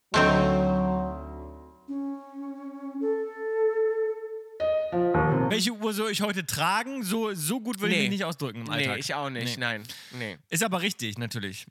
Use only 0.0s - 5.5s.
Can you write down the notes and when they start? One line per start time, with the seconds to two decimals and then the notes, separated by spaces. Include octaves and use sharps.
0.14 D2 F#3 A3 C4 D#4 C6
1.88 C#4
3.01 A4
4.60 D#5
4.92 F3
5.14 D#2
5.32 C3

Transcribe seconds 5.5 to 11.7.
welche Uhr soll ich heute tragen? So, so gut würde ich Nee. mich nicht ausdrücken im Alltag. Nee, ich auch nicht, Nee. nein. Nee. Ist aber richtig, natürlich.